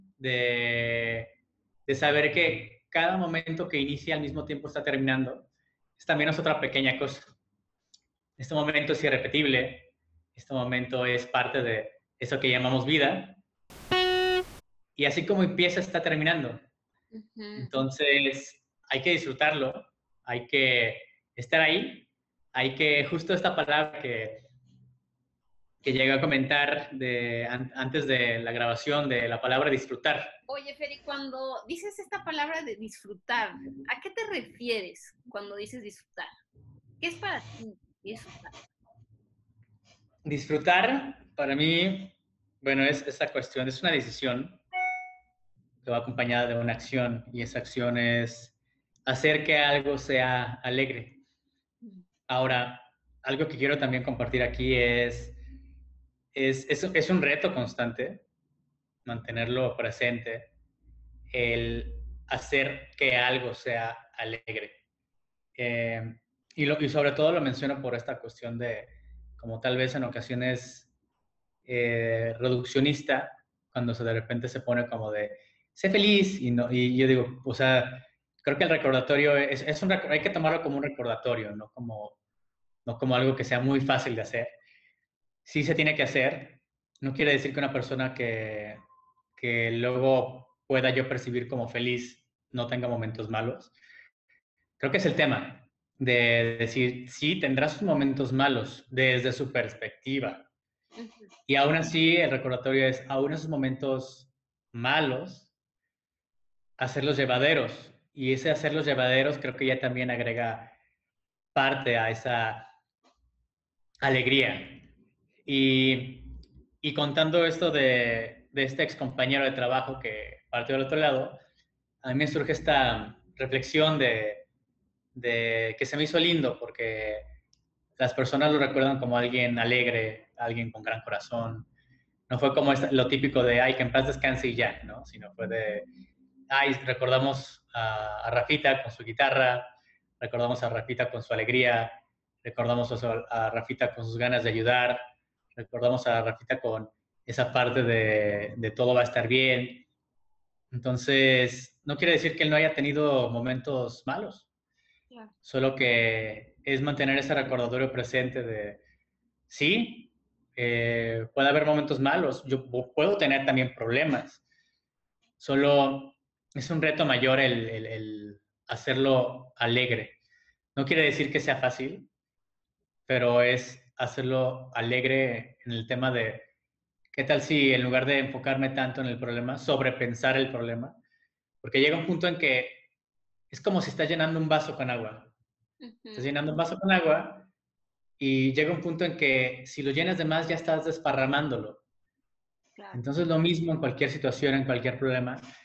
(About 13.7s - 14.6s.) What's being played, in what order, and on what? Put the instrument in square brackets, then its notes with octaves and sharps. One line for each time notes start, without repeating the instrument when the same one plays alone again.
[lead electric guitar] F#4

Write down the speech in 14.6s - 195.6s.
y así como empieza, está terminando. Entonces, hay que disfrutarlo, hay que estar ahí, hay que, justo esta palabra que, que llegué a comentar de, antes de la grabación de la palabra disfrutar. Oye, Feri, cuando dices esta palabra de disfrutar, ¿a qué te refieres cuando dices disfrutar? ¿Qué es para ti disfrutar? Disfrutar, para mí, bueno, es esa cuestión, es una decisión que va acompañada de una acción y esa acción es hacer que algo sea alegre. Mm. Ahora, algo que quiero también compartir aquí es es, es, un reto constante mantenerlo presente, el hacer que algo sea alegre. Eh, y, lo, y, sobre todo lo menciono por esta cuestión de, como tal vez en ocasiones eh, reduccionista, cuando se de repente se pone como de, sé feliz, y, no, y yo digo, o sea, creo que el recordatorio es, es un, hay que tomarlo como un recordatorio, no como, no como algo que sea muy fácil de hacer sí se tiene que hacer. No quiere decir que una persona que, que luego pueda yo percibir como feliz no tenga momentos malos. Creo que es el tema de decir, sí, tendrá sus momentos malos desde su perspectiva. Y aún así, el recordatorio es, aún esos momentos malos, hacerlos llevaderos. Y ese hacerlos llevaderos creo que ya también agrega parte a esa alegría. Y, contando esto de, este ex compañero de trabajo que partió del otro lado, a mí me surge esta reflexión de, que se me hizo lindo porque las personas lo recuerdan como alguien alegre, alguien con gran corazón. No fue como lo típico de, ay, que en paz descanse y ya, ¿no? Sino fue de, ay, recordamos a, a Rafita con su guitarra, recordamos a Rafita con su alegría, recordamos a, a Rafita con sus ganas de ayudar, recordamos a Rafita con esa parte de, de, todo va a estar bien. Entonces, no quiere decir que él no haya tenido momentos malos, solo que es mantener ese recordatorio presente de, sí, eh, puede haber momentos malos, yo puedo tener también problemas. Solo es un reto mayor el, hacerlo alegre. No quiere decir que sea fácil, pero es hacerlo alegre en el tema de qué tal si en lugar de enfocarme tanto en el problema, sobrepensar el problema, porque llega un punto en que es como si estás llenando un vaso con agua. Estás llenando un vaso con agua y llega un punto en que si lo llenas de más ya estás desparramándolo. Entonces lo mismo en cualquier situación, en cualquier problema.